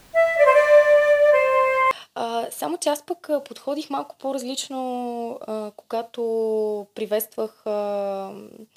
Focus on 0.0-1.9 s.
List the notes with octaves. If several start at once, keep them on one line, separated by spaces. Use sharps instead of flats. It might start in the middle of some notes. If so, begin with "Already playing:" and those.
E5
D5
C5
D5
C5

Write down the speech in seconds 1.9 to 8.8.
А, само че аз пък подходих малко по-различно, а, когато приветствах а,